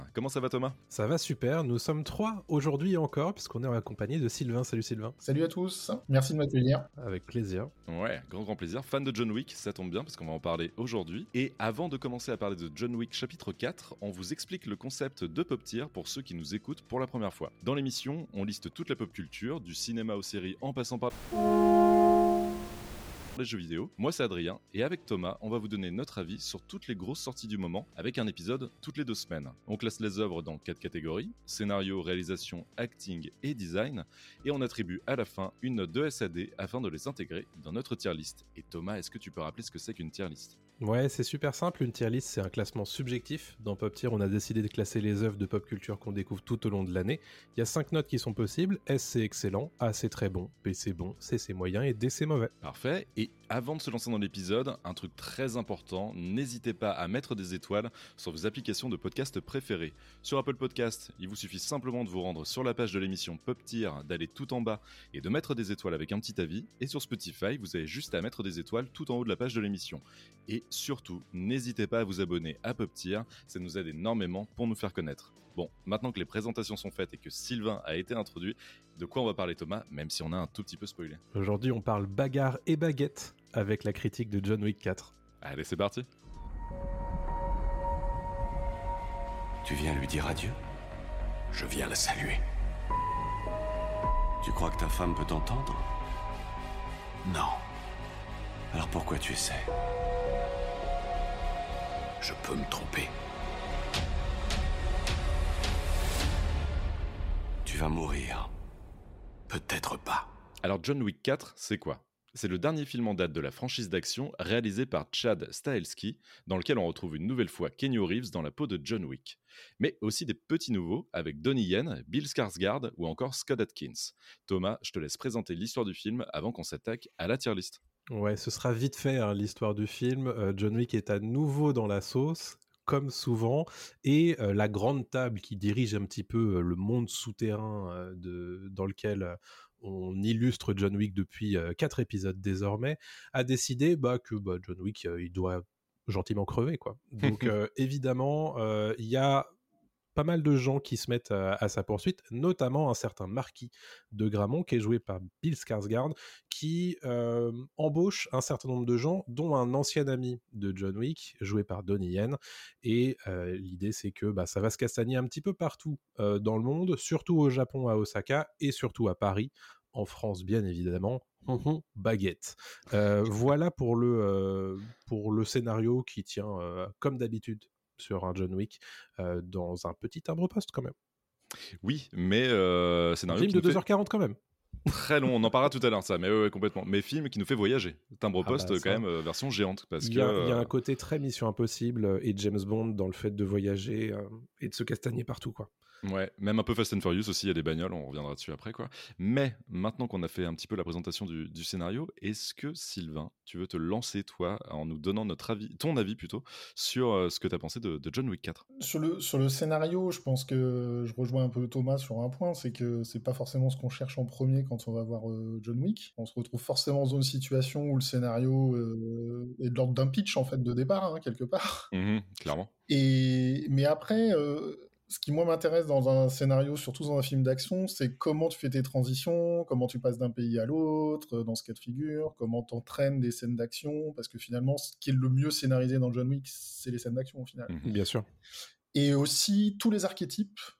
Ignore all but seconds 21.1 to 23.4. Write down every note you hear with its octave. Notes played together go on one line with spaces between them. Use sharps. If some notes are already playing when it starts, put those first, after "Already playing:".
G#3 F4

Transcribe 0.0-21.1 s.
Comment ça va Thomas? Ça va super, nous sommes trois aujourd'hui encore, puisqu'on est accompagné de Sylvain. Salut Sylvain. Salut à tous, merci de m'accueillir. Avec plaisir. Ouais, grand grand plaisir. Fan de John Wick, ça tombe bien parce qu'on va en parler aujourd'hui. Et avant de commencer à parler de John Wick chapitre 4, on vous explique le concept de Pop Tier pour ceux qui nous écoutent pour la première fois. Dans l'émission, on liste toute la pop culture, du cinéma aux séries en passant par